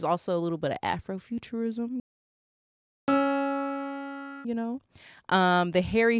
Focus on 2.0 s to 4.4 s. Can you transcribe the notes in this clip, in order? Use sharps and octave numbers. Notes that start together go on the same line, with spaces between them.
C#4 E6